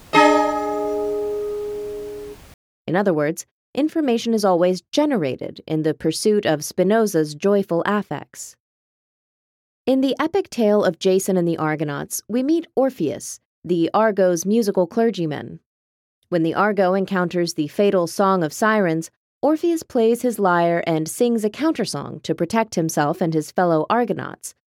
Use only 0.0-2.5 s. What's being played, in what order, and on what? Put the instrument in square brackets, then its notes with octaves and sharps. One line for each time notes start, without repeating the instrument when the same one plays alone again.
[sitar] D4 G#4 D#5